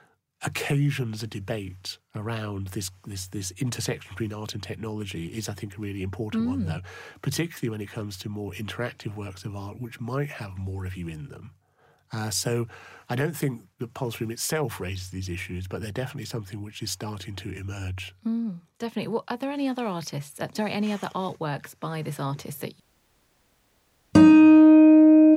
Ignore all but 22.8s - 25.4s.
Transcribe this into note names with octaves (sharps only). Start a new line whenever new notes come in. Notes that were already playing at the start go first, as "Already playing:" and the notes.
D#4